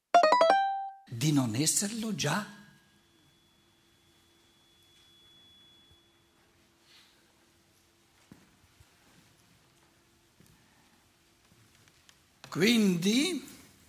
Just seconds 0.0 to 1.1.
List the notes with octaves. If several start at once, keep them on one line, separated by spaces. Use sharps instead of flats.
F5
D#5
B5
E5
G5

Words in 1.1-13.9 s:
di non esserlo già. Quindi